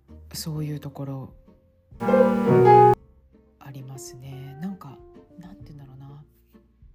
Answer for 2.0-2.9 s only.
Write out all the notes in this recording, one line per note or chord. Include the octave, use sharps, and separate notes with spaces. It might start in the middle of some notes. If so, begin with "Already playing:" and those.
Already playing: A#2 G3
C5
B4
B2 F#3 A#4
G#4